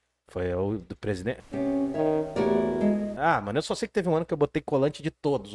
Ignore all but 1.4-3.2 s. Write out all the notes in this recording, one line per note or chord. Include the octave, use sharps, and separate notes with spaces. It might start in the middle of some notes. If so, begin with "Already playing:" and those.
C3 B3 C#4 G4
D#3 C#5 E5
E2 A3 E4 F#4 G4 A#4 C#5 D5
G#3 A4 D#5